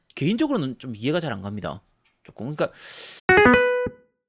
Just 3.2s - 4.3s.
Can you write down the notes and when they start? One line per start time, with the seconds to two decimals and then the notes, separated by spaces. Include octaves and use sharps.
3.29 F#4
3.37 G#4
3.45 B3
3.54 B4